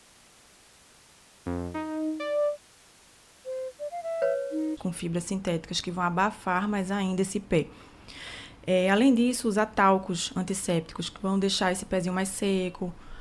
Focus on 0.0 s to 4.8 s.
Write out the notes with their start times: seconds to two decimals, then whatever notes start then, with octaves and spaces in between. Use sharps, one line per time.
1.46 F2
1.74 D#4
2.20 D5
3.46 C5
3.80 D5
3.91 F5
4.03 E5
4.22 B4 C#5
4.51 D#4